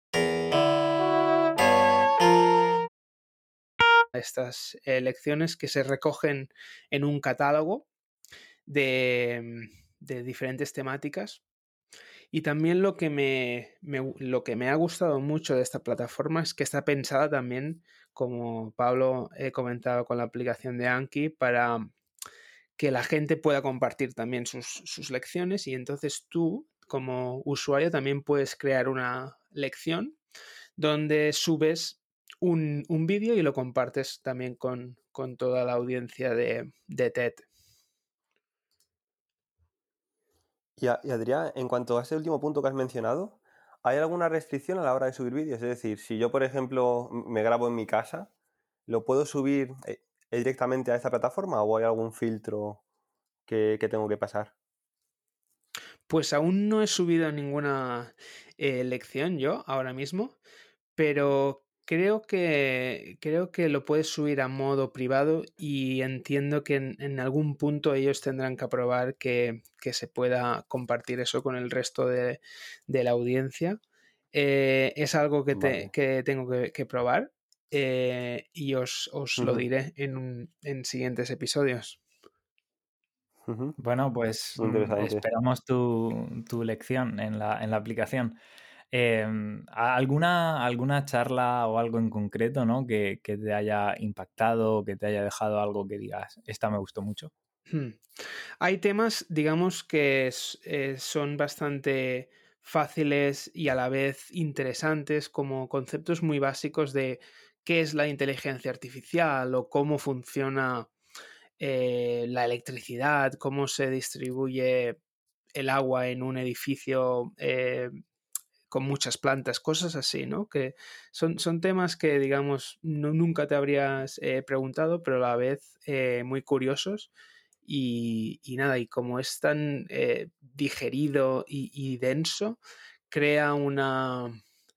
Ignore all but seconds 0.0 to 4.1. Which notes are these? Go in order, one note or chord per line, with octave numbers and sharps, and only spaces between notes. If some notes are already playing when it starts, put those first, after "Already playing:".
E2 A#4
D3 E4
F#4
G2 B3 C#5 F5 A5
F3 F4 A#4
A#4